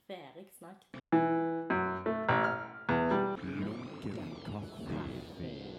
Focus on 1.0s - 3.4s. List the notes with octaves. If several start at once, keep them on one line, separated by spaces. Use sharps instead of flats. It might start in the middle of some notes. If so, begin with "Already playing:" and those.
E3
F#2
A3
A1
F6
E2
G3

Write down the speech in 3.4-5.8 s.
Lunken kaffe.